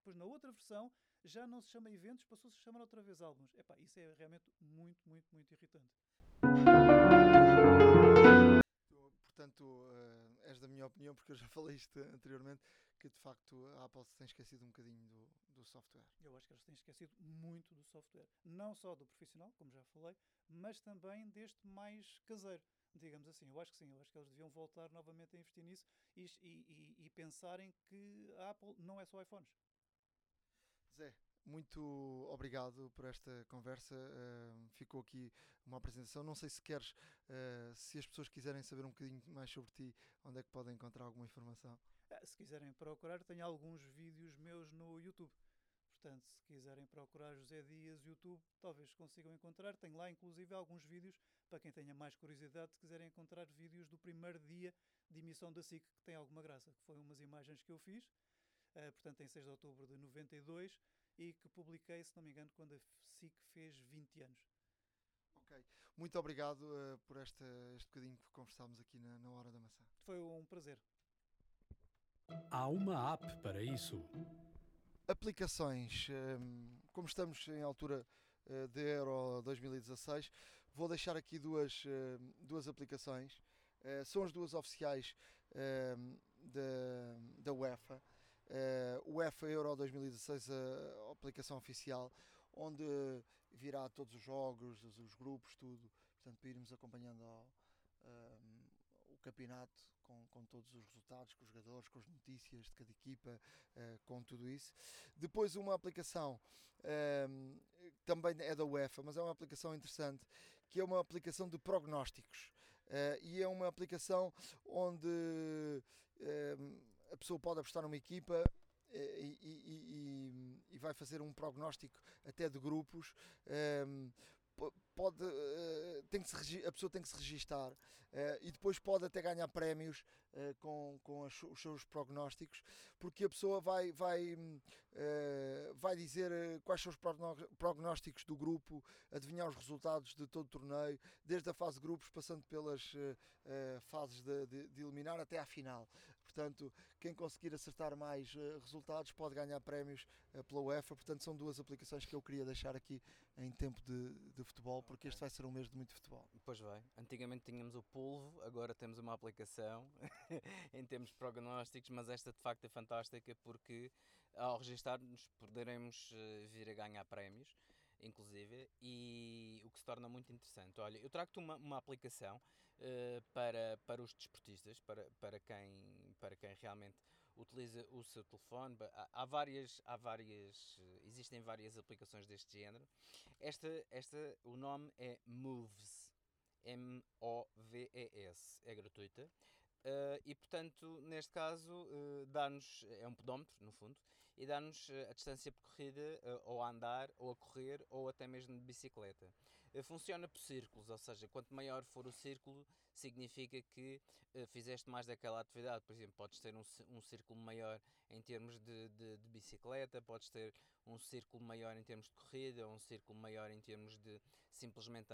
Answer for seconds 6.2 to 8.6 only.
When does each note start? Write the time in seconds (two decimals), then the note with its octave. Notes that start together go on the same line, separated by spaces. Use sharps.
6.43 C#3 B3 B4
6.66 F4 F5
6.74 D2
6.89 D4 D5
7.04 F#3
7.11 F4 F5
7.33 C#3 F4 F5
7.57 A4
7.64 F#2
7.80 G#4
7.94 F3
8.03 A4
8.16 A4
8.24 F#2 B3 B4